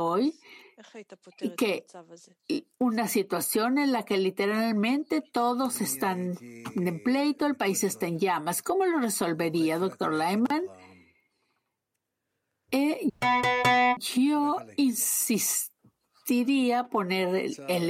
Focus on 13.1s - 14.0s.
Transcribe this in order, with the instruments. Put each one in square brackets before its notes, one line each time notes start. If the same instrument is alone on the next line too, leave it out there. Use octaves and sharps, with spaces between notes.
[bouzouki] B3
B3
B3